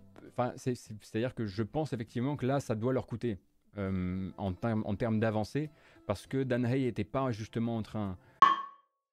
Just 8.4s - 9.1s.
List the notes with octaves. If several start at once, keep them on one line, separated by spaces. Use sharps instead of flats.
C#6